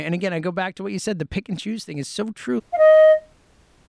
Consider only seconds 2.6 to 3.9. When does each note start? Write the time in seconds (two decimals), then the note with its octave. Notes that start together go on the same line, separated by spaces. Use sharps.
2.72 F5
2.78 D#5